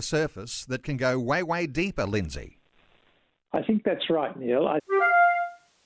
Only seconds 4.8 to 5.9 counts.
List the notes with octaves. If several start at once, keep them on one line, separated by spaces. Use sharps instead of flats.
G4
F5
F5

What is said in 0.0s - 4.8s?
surface that can go way, way deeper, Lindsay. I think that's right, Neil. I